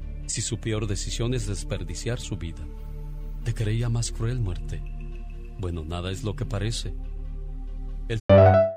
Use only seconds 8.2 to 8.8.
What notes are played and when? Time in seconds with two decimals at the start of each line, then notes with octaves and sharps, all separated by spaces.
8.29 G2 D5
8.38 E5
8.46 F#5
8.54 E5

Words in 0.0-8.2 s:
Si su peor decisión es desperdiciar su vida. Te creía más cruel, muerte. Bueno, nada es lo que parece. El